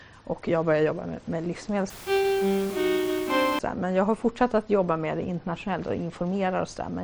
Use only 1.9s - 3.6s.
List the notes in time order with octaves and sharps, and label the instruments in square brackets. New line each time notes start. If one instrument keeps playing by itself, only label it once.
[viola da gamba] G4
G3
D#4 F#4
C4 D4 C5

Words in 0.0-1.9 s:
och jag började jobba med, med livsmedel.